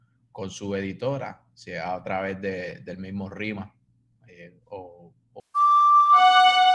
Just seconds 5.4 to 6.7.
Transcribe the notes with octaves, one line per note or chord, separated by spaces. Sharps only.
D6
F#5